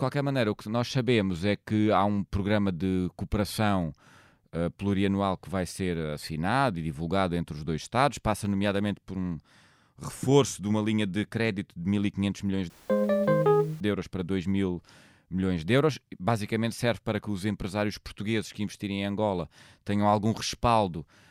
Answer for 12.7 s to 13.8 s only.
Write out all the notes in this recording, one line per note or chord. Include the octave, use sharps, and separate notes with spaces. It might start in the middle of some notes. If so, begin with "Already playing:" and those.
G#3 C5
D5
D#3 C5
G#4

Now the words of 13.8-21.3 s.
de euros para 2.000 milhões de euros. Basicamente serve para que os empresários portugueses que investirem em Angola tenham algum respaldo